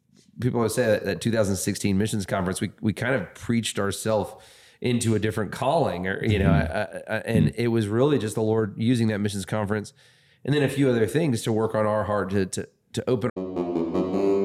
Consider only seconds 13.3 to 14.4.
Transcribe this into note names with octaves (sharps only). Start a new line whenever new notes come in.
F#2
F2
E2
F#2
G2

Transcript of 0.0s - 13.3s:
people always say that, that 2016 missions conference, we we kind of preached ourselves into a different calling, or you know, I, I, I- and it was really just the Lord using that missions conference, and then a few other things to work on our heart to to to open